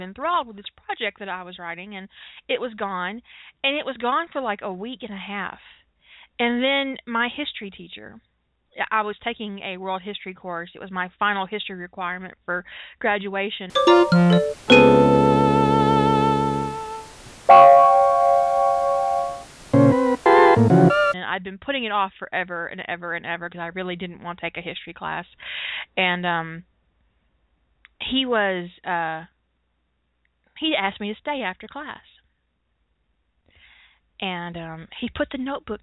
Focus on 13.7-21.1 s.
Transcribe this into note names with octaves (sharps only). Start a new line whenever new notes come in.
C5 C#5 D6
F4 D5 A#5 D6
F3 F6
A4 D5
C#2 B3 C4 G#4 A4 B4 D#7
C#5 F5 G5 C#6
A#2 C#3 C#4 C5
C4 B4
F4 G4 G#4 B4 A5 C6
A2 A#3
C#3 E3 F3 F#4
D5 F6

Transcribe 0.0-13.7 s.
of enthralled with this project that I was writing, and it was gone, and it was gone for like a week and a half, and then my history teacher. I was taking a world history course. It was my final history requirement for graduation,